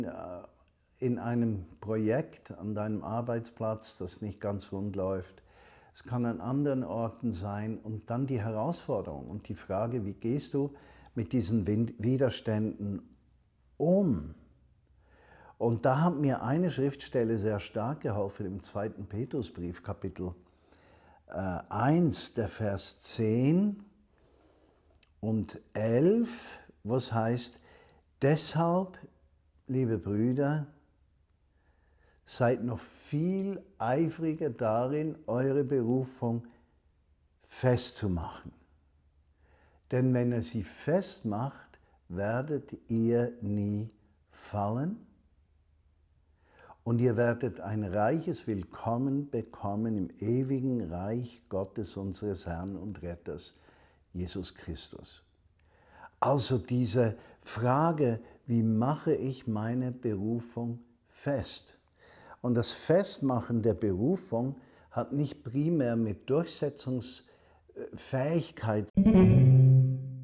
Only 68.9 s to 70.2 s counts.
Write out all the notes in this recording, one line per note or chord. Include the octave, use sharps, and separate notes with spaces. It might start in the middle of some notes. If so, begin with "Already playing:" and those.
G3
A3
F#3
A2
C3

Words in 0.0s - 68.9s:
äh, in einem Projekt an deinem Arbeitsplatz, das nicht ganz rund läuft. Es kann an anderen Orten sein und dann die Herausforderung und die Frage, wie gehst du mit diesen Widerständen um. Und da hat mir eine Schriftstelle sehr stark geholfen im zweiten Petrusbrief, Kapitel äh, 1, der Vers 10 und 11, was heißt, deshalb, liebe Brüder, seid noch viel eifriger darin, eure Berufung festzumachen. Denn wenn er sie festmacht, werdet ihr nie fallen und ihr werdet ein reiches Willkommen bekommen im ewigen Reich Gottes, unseres Herrn und Retters, Jesus Christus. Also diese Frage, wie mache ich meine Berufung fest? Und das Festmachen der Berufung hat nicht primär mit Durchsetzungsfähigkeit